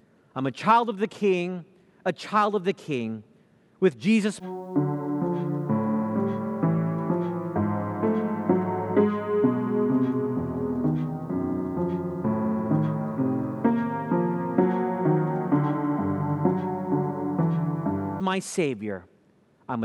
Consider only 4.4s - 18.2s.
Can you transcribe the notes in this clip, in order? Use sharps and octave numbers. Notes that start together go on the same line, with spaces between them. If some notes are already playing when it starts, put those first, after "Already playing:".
Already playing: F#3
D3
F3
A2
G3
E3
F3
G#2
A3
F#3
G#3
B2
C3
E2
D#3
F#2
F3
A2
D#3
C3
A#3
F3
F#3
D#3
D3
G2
F#3
D3
E3
G2